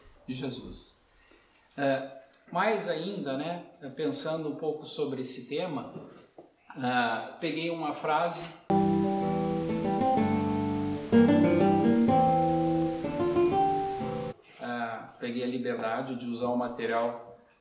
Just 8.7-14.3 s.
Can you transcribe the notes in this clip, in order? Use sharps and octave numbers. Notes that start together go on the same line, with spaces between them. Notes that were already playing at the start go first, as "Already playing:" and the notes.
Already playing: G2 E3 G3
E2 E3
A3
G3
C4
G2 D3 A3
G2 E3 A#3
D4
F3
G3
A#3
E2 E3 C4
E2 D3 D4
F4
F4
G4
D2 C3 E3